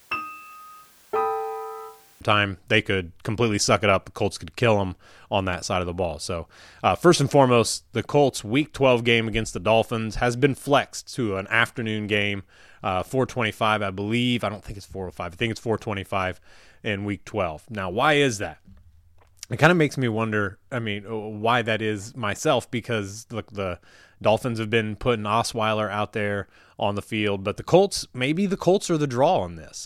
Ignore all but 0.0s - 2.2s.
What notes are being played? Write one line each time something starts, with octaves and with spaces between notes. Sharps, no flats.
D#6 E7
A4 G5 B5 D#6